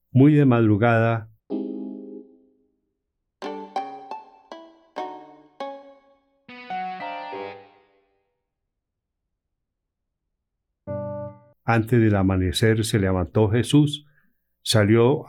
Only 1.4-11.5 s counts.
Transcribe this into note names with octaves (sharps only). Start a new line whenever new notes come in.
G#3 C4 D#4 E4 G4 G#4
G3 D4 A4
C#3 G5
A5
E4
D3 D#4 F#4
C#4
B3
F#3 F#5
D4 C5 D#5 F5 G5 A#5 B6
G2 D#4 G#4
G2 B2 D4